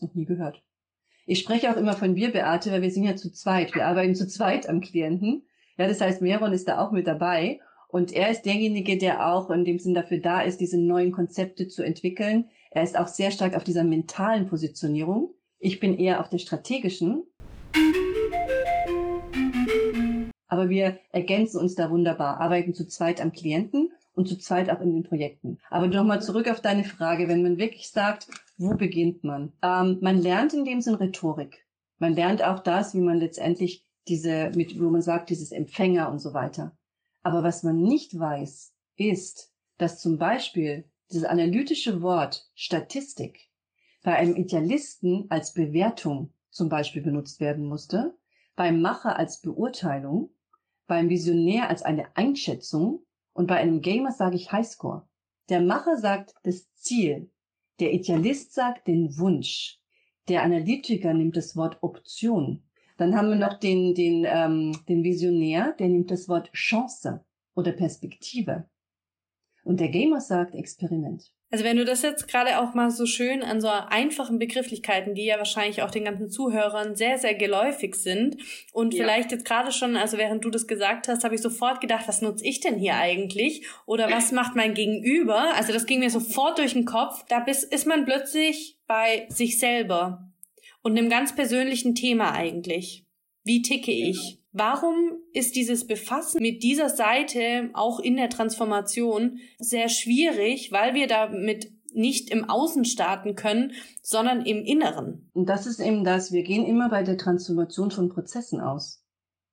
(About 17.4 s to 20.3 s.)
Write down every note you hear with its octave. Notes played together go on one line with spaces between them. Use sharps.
D#4
F#4
A4
F5
C5
F5
F4
C4
B3
A4
A#3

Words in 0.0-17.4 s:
noch nie gehört. Ich spreche auch immer von wir, Beate, weil wir sind ja zu zweit. Wir arbeiten zu zweit am Klienten. Ja, das heißt, Meron ist da auch mit dabei. Und er ist derjenige, der auch in dem Sinn dafür da ist, diese neuen Konzepte zu entwickeln. Er ist auch sehr stark auf dieser mentalen Positionierung. Ich bin eher auf der strategischen,